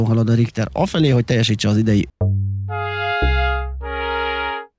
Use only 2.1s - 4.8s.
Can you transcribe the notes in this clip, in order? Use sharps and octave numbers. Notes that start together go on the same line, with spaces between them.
G2
G#4 F5
C2
C#4 G#4 A#4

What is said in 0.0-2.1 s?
halad a Richter afelé, hogy teljesítse az idei